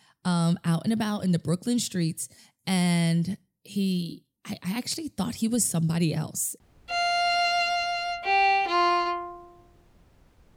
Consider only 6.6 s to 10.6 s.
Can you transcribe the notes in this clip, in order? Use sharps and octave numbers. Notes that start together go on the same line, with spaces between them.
F5
G4
F4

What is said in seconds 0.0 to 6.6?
um, out and about in the Brooklyn streets. And he, I, I actually thought he was somebody else.